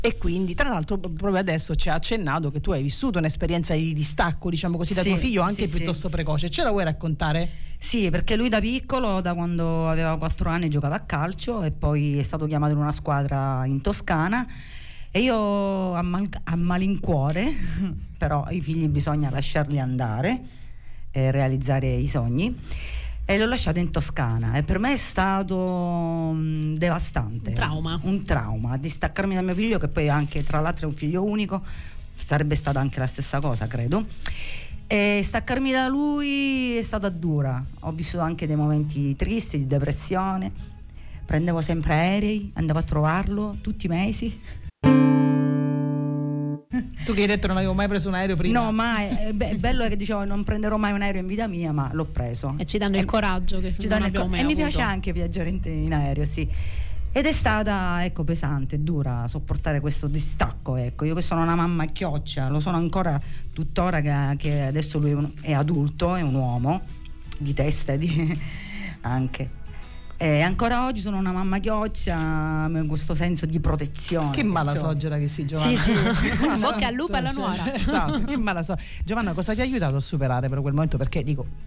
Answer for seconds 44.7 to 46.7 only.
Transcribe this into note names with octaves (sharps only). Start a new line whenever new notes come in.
D3 C4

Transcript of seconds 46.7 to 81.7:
Tu che hai detto non avevo mai preso un aereo prima. No, mai. Eh, beh, il bello è che dicevo non prenderò mai un aereo in vita mia, ma l'ho preso. E ci danno il E- coraggio che ci danno il abbiamo co- mai E mi avuto. piace anche viaggiare in, in aereo, sì. Ed è stata, ecco, pesante, dura sopportare questo distacco, ecco. Io che sono una mamma chioccia, lo sono ancora tuttora che, che adesso lui è, un- è adulto, è un uomo di testa e di anche. E ancora oggi sono una mamma chioccia, con questo senso di protezione. Che mala insomma. sogera che si Giovanna. Sì, sì. Bocca al lupo alla nuora. Esatto, che mala so- Giovanna, cosa ti ha aiutato a superare per quel momento? Perché dico,